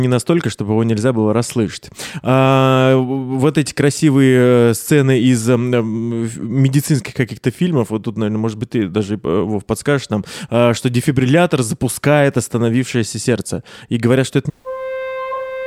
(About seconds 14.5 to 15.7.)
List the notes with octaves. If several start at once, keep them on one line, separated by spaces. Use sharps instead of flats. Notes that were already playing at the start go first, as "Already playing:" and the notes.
C5
C5